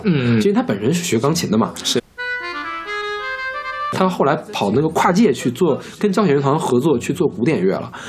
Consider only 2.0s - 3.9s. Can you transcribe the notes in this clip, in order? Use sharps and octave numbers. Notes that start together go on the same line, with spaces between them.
B4
F4
D4
E4
G#4
G#4
C5
C5
D5
C5
D5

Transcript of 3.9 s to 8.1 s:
他后来跑那个跨界去做，跟交响乐团合作去做古典乐了，